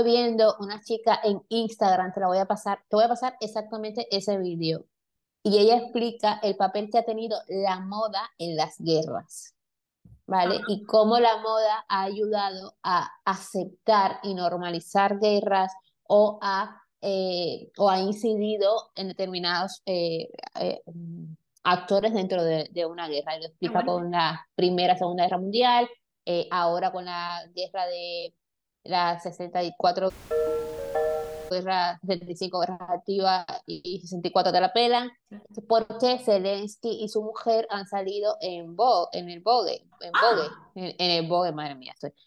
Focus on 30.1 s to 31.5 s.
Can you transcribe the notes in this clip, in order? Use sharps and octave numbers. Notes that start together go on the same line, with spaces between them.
A#4 D#5
D#4
D#4
C#5
A#4 D#5 G5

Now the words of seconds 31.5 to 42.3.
guerras, 75 guerras activas y 64 te la pelan, porque Zelensky y su mujer han salido en, Vogue, en el Vogue, en Vogue, en, el Vogue, madre mía, estoy,